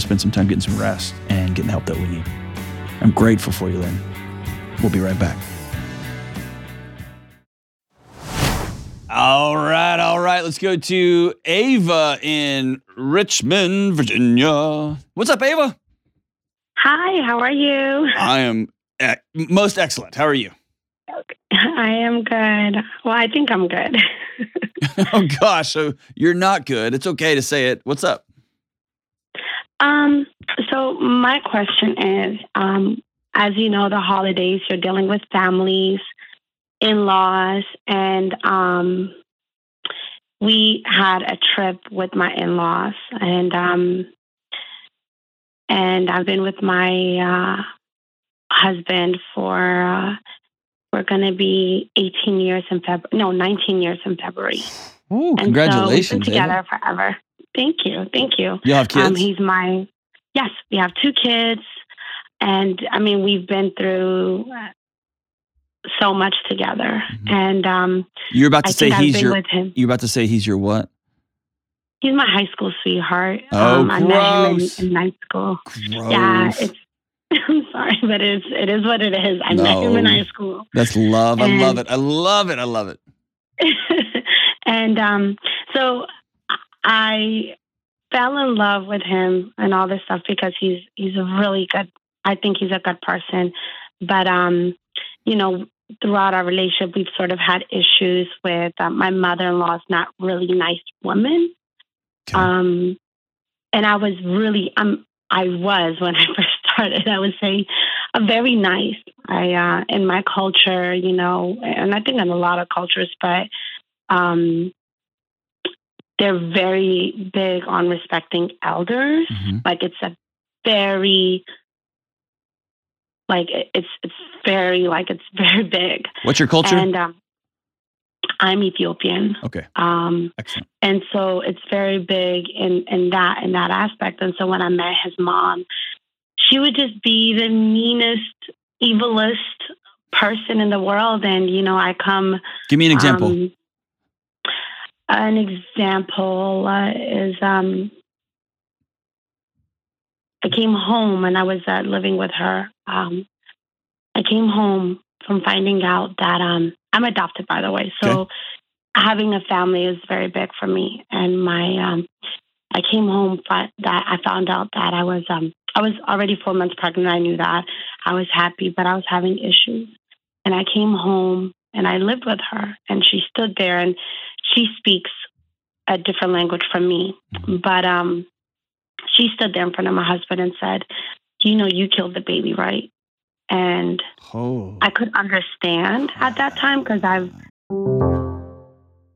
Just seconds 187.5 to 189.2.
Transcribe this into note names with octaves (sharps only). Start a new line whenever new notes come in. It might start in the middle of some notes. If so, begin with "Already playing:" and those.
G3
C3
F2